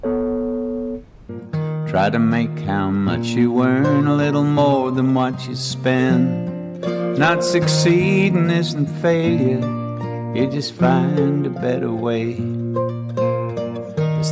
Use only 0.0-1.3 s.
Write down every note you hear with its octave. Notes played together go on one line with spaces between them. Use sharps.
B3 A4 C#5